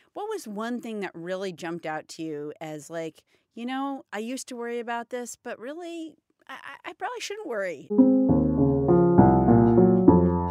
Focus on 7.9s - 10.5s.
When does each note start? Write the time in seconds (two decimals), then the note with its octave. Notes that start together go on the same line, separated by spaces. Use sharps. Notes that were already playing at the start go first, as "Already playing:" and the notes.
Already playing: G#3
7.98 C4
8.29 D#2
8.58 C#3
8.88 F3
9.18 C2
9.48 A#2
9.77 F#3
10.08 F2